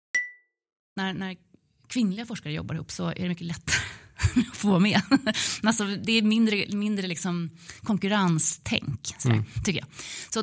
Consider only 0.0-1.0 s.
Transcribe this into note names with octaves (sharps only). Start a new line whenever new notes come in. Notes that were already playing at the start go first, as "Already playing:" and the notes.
B6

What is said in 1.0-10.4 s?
när, när kvinnliga forskare jobbar ihop så är det mycket lättare att få vara med. alltså, det är mindre, mindre liksom konkurrenstänk, sådär, mm. tycker jag. Så